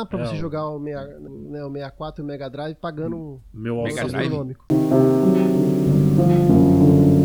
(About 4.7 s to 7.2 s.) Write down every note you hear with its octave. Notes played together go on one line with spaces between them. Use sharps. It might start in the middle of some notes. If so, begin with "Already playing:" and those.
Already playing: C3 D#3
C3
F#3
D3
G1
F3
F#2
D3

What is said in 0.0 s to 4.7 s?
pra é, você o... jogar o, meia, né, o 64 e o Mega Drive pagando um meu Mega Drive.